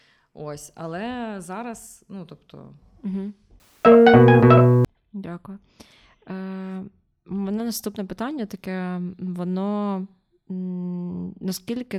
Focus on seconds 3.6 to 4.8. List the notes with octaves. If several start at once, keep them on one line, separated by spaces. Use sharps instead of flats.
A#3 E5
F#5
B2
G#5
B2
E5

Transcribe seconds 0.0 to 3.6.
Ось, але зараз, ну тобто. Угу.